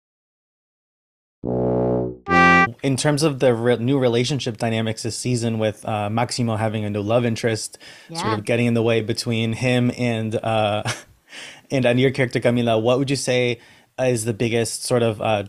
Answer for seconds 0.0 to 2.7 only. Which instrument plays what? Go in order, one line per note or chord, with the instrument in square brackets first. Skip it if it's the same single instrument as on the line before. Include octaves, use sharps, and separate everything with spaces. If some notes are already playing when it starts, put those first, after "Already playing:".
[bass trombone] B1
[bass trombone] F2 [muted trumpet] G4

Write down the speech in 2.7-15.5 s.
in terms of the re- new relationship dynamics this season, with uh, Maximo having a new love interest, yeah. sort of getting in the way between him and uh, and, and your character Camila, what would you say is the biggest sort of uh,